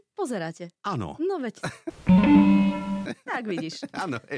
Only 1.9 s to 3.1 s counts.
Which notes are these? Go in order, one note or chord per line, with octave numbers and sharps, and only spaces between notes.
F#3
G#3
D4
G3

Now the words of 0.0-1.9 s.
Pozeráte. Áno. No veď,